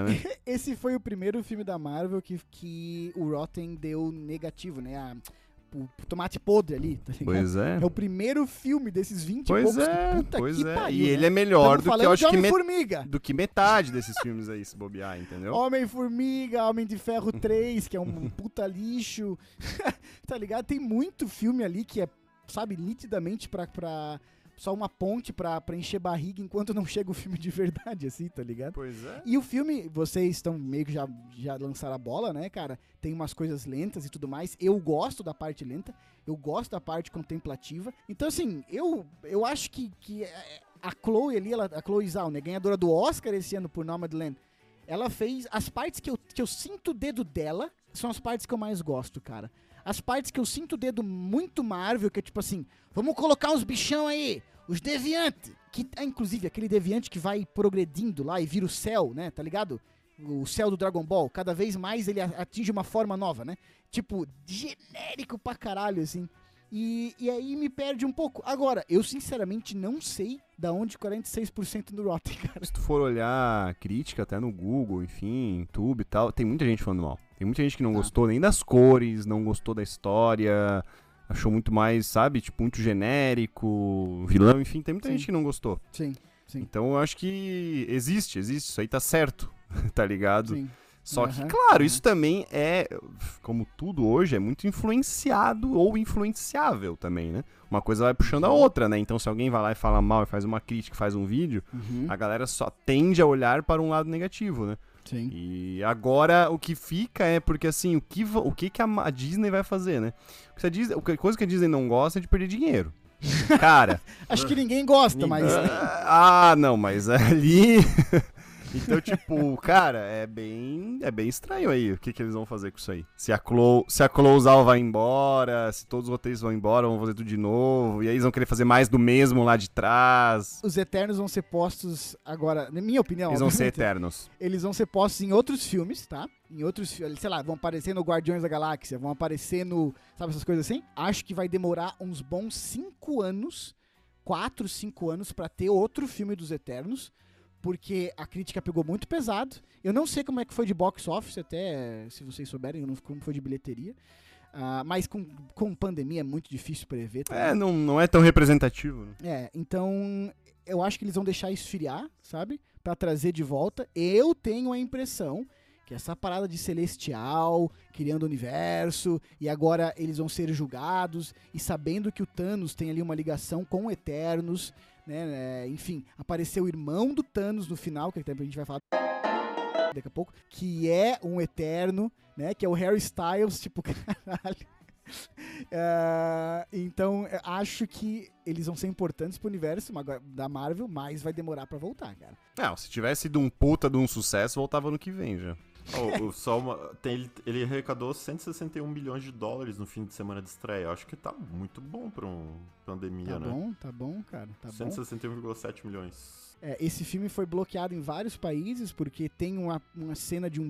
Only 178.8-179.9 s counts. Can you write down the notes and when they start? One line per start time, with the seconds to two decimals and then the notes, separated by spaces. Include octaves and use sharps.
178.92 C4 D#5 G#5 A#5
179.24 A#3 D4 F4 A4 A#5
179.36 A#4
179.57 A#4
179.75 B4 E5